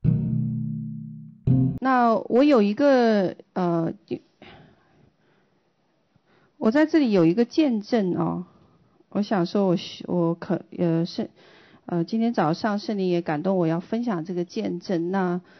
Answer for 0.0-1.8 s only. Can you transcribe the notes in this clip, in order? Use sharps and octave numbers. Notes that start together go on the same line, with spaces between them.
B2 D#3 F#3 A3
C3 F3 A#3 C4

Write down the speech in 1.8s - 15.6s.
那我有一个呃，我在这里有一个见证哦，我想说我我可呃是呃今天早上圣灵也感动我要分享这个见证，那